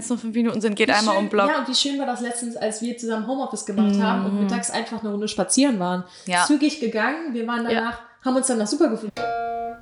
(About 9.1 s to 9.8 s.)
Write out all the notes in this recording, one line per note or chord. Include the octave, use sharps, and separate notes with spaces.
A#3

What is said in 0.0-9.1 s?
es nur fünf Minuten sind, geht Wie einmal schön, um Block. Ja, und wie schön war das letztens, als wir zusammen Homeoffice gemacht haben und mittags einfach eine Runde spazieren waren. Mhm. Ja. Zügig gegangen, wir waren danach, haben uns danach super gefühlt.